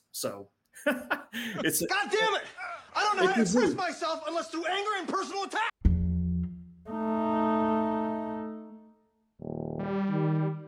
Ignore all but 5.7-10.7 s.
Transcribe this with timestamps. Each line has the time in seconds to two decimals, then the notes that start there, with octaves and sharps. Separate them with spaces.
5.85 E2 F3
6.90 A3 D#4
9.40 D#1
9.79 G3
10.09 D#3